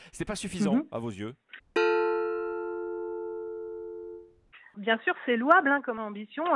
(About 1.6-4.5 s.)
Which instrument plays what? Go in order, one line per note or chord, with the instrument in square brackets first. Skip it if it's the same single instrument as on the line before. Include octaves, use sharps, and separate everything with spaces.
[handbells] F4 A4 A5 F6